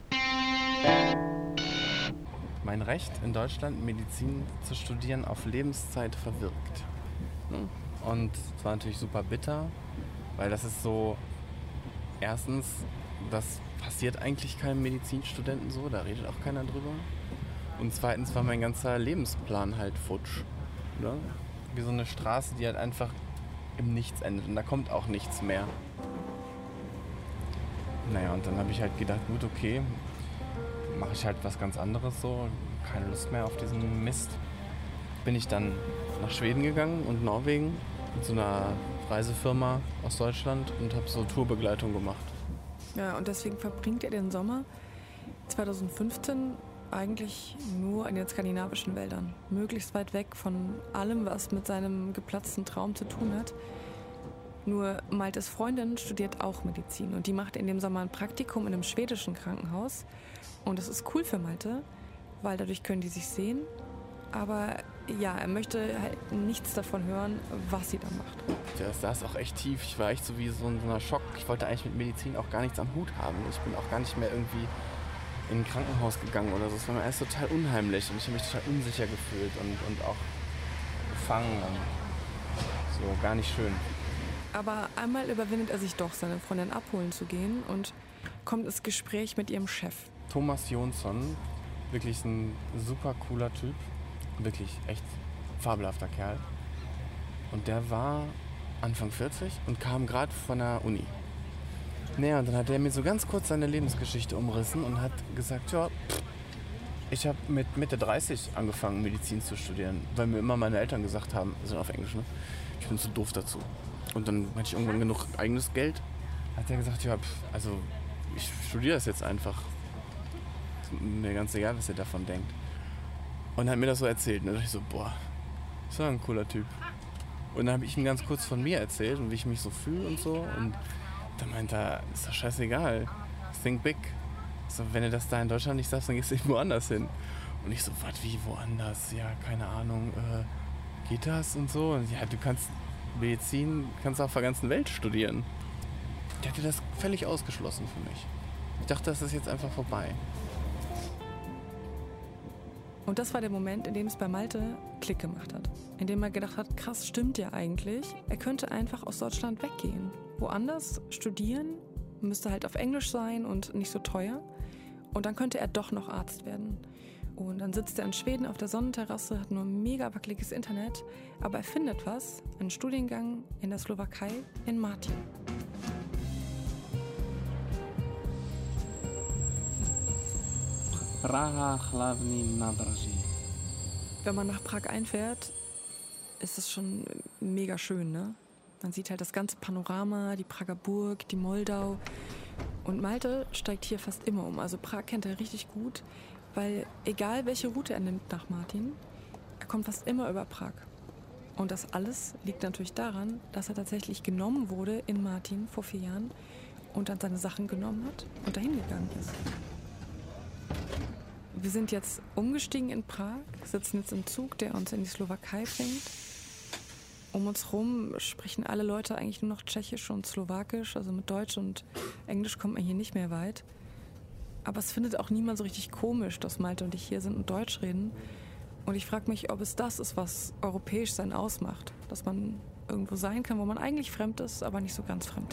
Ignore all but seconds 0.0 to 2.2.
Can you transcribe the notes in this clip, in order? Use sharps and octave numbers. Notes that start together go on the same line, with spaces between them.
C4
D3 E3
C2 F#5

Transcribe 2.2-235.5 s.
mein Recht in Deutschland, Medizin zu studieren, auf Lebenszeit verwirkt. Ne? Und es war natürlich super bitter, weil das ist so, erstens, das passiert eigentlich keinem Medizinstudenten so, da redet auch keiner drüber. Und zweitens war mein ganzer Lebensplan halt futsch. Ne? wie so eine Straße, die halt einfach im Nichts endet und da kommt auch nichts mehr. Naja, und dann habe ich halt gedacht, gut, okay, mache ich halt was ganz anderes so, keine Lust mehr auf diesen Mist. Bin ich dann nach Schweden gegangen und Norwegen mit so einer Reisefirma aus Deutschland und habe so Tourbegleitung gemacht. Ja, und deswegen verbringt er den Sommer 2015 eigentlich nur in den skandinavischen Wäldern. Möglichst weit weg von allem, was mit seinem geplatzten Traum zu tun hat. Nur Maltes Freundin studiert auch Medizin und die macht in dem Sommer ein Praktikum in einem schwedischen Krankenhaus. Und das ist cool für Malte, weil dadurch können die sich sehen. Aber ja, er möchte halt nichts davon hören, was sie da macht. Ja, das saß auch echt tief. Ich war echt so wie so ein, so ein Schock. Ich wollte eigentlich mit Medizin auch gar nichts am Hut haben. Ich bin auch gar nicht mehr irgendwie in ein Krankenhaus gegangen oder so. Es war mir alles total unheimlich und ich habe mich total unsicher gefühlt und, und auch gefangen so gar nicht schön. Aber einmal überwindet er sich doch, seine Freundin abholen zu gehen und kommt ins Gespräch mit ihrem Chef. Thomas Jonsson, wirklich ein super cooler Typ, wirklich echt fabelhafter Kerl. Und der war Anfang 40 und kam gerade von der Uni. Naja, und dann hat er mir so ganz kurz seine Lebensgeschichte umrissen und hat gesagt, ja, ich habe mit Mitte 30 angefangen, Medizin zu studieren, weil mir immer meine Eltern gesagt haben, also auf Englisch, ne? ich bin zu doof dazu. Und dann hatte ich irgendwann genug eigenes Geld. Hat er gesagt, ja, also ich studiere das jetzt einfach. Mir ganz egal, was er davon denkt. Und hat mir das so erzählt. Und dann dachte ich so, boah, das war ein cooler Typ. Und dann habe ich ihm ganz kurz von mir erzählt und wie ich mich so fühle und so. Und da meint er, ist doch scheißegal. Think big. So, wenn du das da in Deutschland nicht sagst, dann gehst du irgendwo anders hin. Und ich so, was, wie, woanders? Ja, keine Ahnung. Äh, geht das und so? Und ja, du kannst Medizin, kannst auf der ganzen Welt studieren. Der hatte das völlig ausgeschlossen für mich. Ich dachte, das ist jetzt einfach vorbei. Und das war der Moment, in dem es bei Malte Klick gemacht hat. In dem er gedacht hat, krass, stimmt ja eigentlich. Er könnte einfach aus Deutschland weggehen woanders studieren, müsste halt auf Englisch sein und nicht so teuer. Und dann könnte er doch noch Arzt werden. Und dann sitzt er in Schweden auf der Sonnenterrasse, hat nur mega wackeliges Internet, aber er findet was, einen Studiengang in der Slowakei in Martin. Praha Hlavni Nadraji. Wenn man nach Prag einfährt, ist es schon mega schön, ne? Man sieht halt das ganze Panorama, die Prager Burg, die Moldau. Und Malte steigt hier fast immer um. Also Prag kennt er richtig gut, weil egal welche Route er nimmt nach Martin, er kommt fast immer über Prag. Und das alles liegt natürlich daran, dass er tatsächlich genommen wurde in Martin vor vier Jahren und dann seine Sachen genommen hat und dahin gegangen ist. Wir sind jetzt umgestiegen in Prag, sitzen jetzt im Zug, der uns in die Slowakei bringt. Um uns herum sprechen alle Leute eigentlich nur noch Tschechisch und Slowakisch, also mit Deutsch und Englisch kommt man hier nicht mehr weit. Aber es findet auch niemand so richtig komisch, dass Malte und ich hier sind und Deutsch reden. Und ich frage mich, ob es das ist, was europäisch sein ausmacht. Dass man irgendwo sein kann, wo man eigentlich fremd ist, aber nicht so ganz fremd